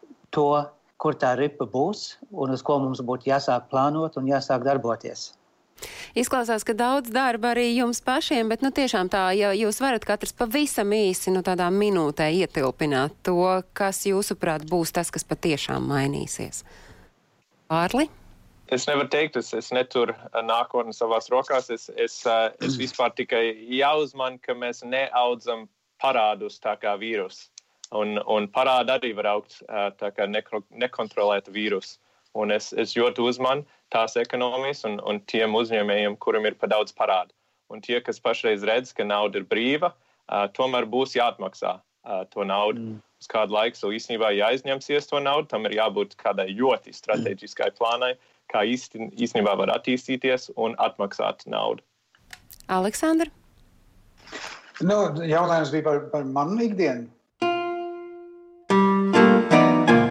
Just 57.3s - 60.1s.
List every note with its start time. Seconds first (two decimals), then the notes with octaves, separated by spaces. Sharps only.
57.42 F4
58.70 G3
59.13 G3 A3 A#3 D4 F4
59.51 E3 F#3 B3 D#4 D5
59.88 C#2 A#2 A#3 F4 C5 G#5